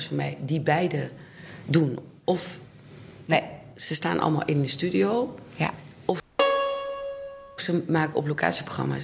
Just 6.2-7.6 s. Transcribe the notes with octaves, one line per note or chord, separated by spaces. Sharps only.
C#5